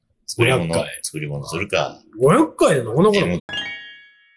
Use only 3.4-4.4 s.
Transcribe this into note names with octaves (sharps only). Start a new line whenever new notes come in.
G#6 A#6 C#7 F7 G7